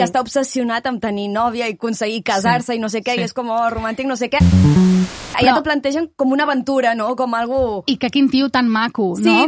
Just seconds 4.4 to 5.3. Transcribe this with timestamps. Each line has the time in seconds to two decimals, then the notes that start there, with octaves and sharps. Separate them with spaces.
4.41 F2
4.52 F#2
4.64 D3
4.76 F#3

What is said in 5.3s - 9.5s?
Però- Allà t'ho plantegen com una aventura, no? Com algo... I que quin tio tan maco, Sí, no?